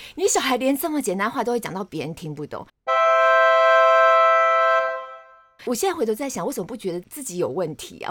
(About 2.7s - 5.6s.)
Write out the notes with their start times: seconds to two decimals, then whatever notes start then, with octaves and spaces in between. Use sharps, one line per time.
2.88 C5 E5 G5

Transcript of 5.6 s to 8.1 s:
我现在回头在想，为什么不觉得自己有问题啊？